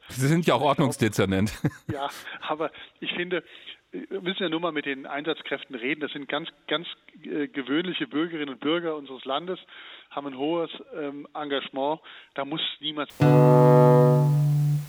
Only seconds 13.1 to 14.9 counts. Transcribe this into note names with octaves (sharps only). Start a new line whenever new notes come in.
B2 D3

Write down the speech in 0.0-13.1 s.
Sie sind ja auch Ordnungsdezernent. Ja, aber ich finde, wir müssen ja nur mal mit den Einsatzkräften reden. Das sind ganz, ganz äh, gewöhnliche Bürgerinnen und Bürger unseres Landes, haben ein hohes ähm, Engagement. Da muss niemand